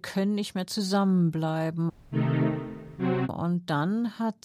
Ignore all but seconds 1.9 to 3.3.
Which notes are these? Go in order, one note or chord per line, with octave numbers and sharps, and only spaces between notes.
C3 D#3 A3 D#4
C3 F#3 C4 F#4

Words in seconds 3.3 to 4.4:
Und dann hat